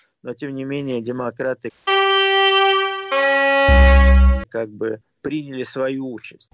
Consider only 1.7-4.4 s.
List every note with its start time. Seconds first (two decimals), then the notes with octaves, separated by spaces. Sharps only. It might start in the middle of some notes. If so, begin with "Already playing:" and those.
1.88 G4
3.12 C#4
3.68 C2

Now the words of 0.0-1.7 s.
но тем не менее демократы